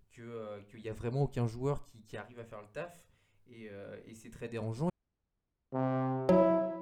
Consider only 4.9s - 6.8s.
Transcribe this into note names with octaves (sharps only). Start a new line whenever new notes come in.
C3
F#3 E4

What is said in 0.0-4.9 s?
Euh, qu'il n'y a vraiment aucun joueur qui, arrive à faire le taf. Et, euh, et c'est très dérangeant.